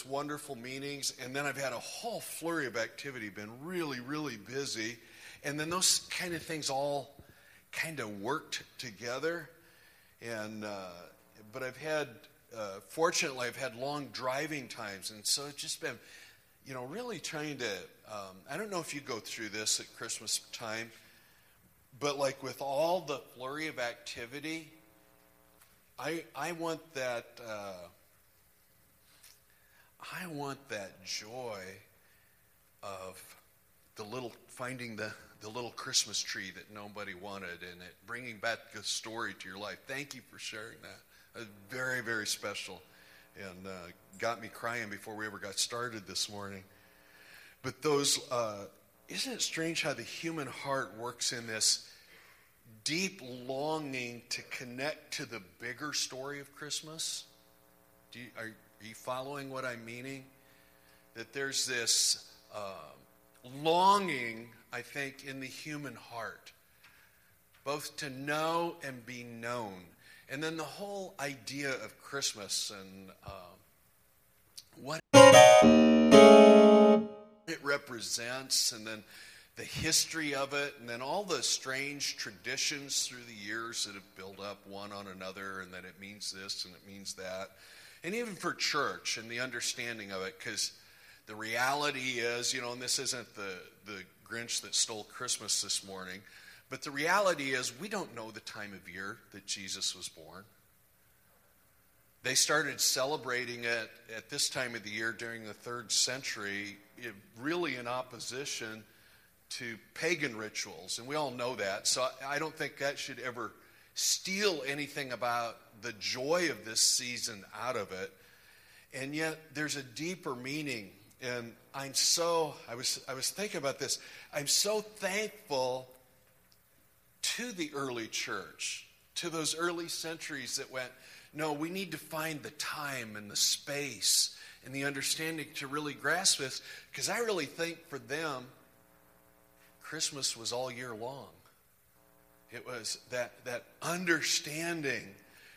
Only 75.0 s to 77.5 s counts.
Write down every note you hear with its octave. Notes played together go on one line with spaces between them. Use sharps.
C#4 A#4 C5 A#5 B5
B4 C#5 D#5 F#5 G5 A5
D#2
G#3 A3 C#4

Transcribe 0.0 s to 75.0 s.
wonderful meanings. And then I've had a whole flurry of activity, been really, really busy. And then those kind of things all kind of worked together. And, uh, but I've had, uh, fortunately, I've had long driving times. And so it's just been, you know, really trying to, um, I don't know if you go through this at Christmas time, but like with all the flurry of activity, I, I want that. Uh, I want that joy of the little finding the, the little Christmas tree that nobody wanted and it bringing back a story to your life. Thank you for sharing that. It was very, very special and uh, got me crying before we ever got started this morning. But those, uh, isn't it strange how the human heart works in this deep longing to connect to the bigger story of Christmas? Do you, are, are you following what I'm meaning? That there's this uh, longing, I think, in the human heart, both to know and be known. And then the whole idea of Christmas and uh, what